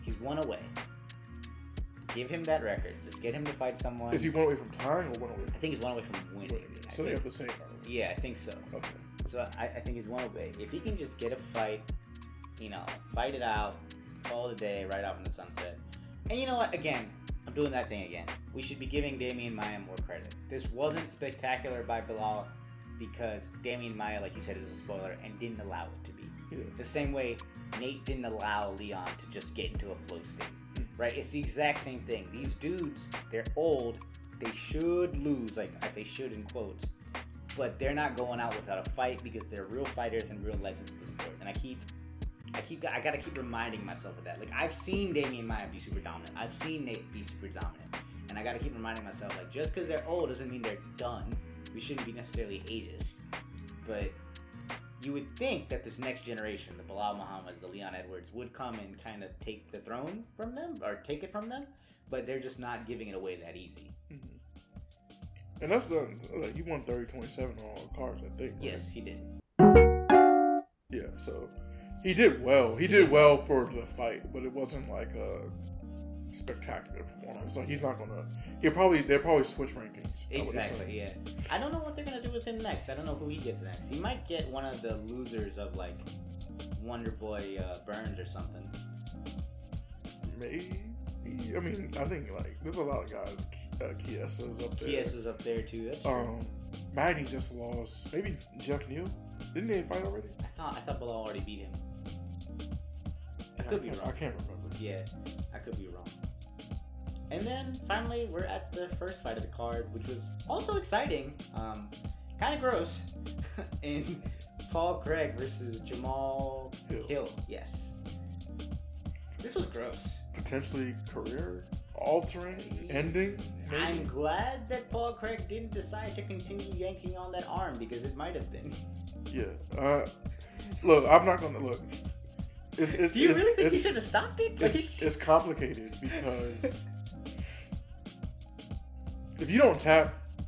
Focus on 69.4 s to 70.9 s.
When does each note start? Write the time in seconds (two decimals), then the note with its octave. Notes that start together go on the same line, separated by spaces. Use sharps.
69.59 E3 G#3 F#4
69.74 D2 A#4 C#7
70.10 D4 F#4 F5 G#5